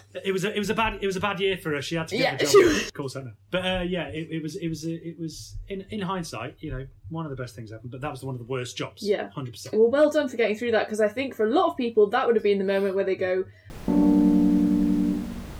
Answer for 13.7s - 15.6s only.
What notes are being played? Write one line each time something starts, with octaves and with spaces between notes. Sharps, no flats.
F#3 G3 A#3 B3 D4 F#4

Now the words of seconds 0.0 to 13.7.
It was a, it was a bad it was a bad year for her. She had to get Yeah, a job she call centre. But uh, yeah, it, it was it was it was in in hindsight, you know, one of the best things happened. But that was one of the worst jobs. Yeah. hundred percent. Well, well done for getting through that because I think for a lot of people that would have been the moment where they go,